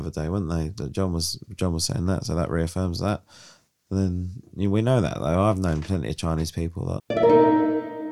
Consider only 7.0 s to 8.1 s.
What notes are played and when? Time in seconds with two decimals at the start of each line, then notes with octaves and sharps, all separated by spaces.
7.10 D5
7.17 E5
7.23 A#4
7.29 D#4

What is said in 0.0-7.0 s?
other day, weren't they? That John was John was saying that, so that reaffirms that. And then we know that though. I've known plenty of Chinese people that